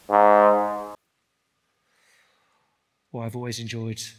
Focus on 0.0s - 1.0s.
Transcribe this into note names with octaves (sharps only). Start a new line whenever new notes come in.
G#2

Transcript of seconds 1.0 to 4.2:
Well, I've always enjoyed,